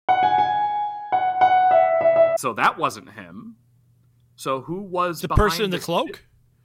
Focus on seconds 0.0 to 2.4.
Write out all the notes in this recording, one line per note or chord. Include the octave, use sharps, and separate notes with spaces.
F#5
G#5
G#5
F#5
F#5
E5
E5
E5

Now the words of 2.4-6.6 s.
So that wasn't him. So who was The person in the cloak.